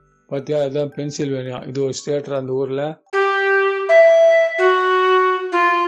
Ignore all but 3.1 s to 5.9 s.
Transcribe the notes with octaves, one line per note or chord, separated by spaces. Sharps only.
G4
E5
F#4
F4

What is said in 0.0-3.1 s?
பார்த்தியா இதுதான் பென்சில்வேனியா. இது ஒரு ஸ்டேட் அந்த ஊரில்